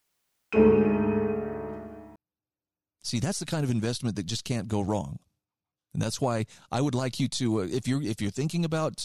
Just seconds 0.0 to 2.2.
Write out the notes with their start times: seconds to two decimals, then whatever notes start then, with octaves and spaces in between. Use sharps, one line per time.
0.52 D2 G#2 G#3 A3 D#7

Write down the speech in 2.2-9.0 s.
See, that's the kind of investment that just can't go wrong. And that's why I would like you to, uh, if you're if you're thinking about